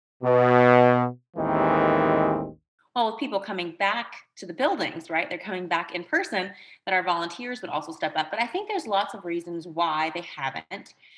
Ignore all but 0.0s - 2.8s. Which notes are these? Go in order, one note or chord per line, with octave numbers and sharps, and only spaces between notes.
B2
A1 D#2 D#3 E3 G#3 C4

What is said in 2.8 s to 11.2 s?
well, with people coming back to the buildings, right? They're coming back in person, that our volunteers would also step up. But I think there's lots of reasons why they haven't.